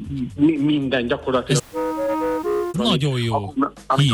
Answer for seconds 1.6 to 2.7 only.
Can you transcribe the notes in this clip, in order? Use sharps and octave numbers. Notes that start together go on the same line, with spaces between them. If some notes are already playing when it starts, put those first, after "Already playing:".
D#4 B4
C#5
D#4
B4
F4 G#4